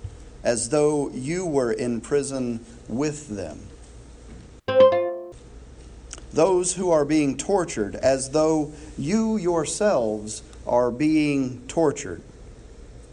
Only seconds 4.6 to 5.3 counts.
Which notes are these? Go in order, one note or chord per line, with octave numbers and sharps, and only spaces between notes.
C4
C5
F4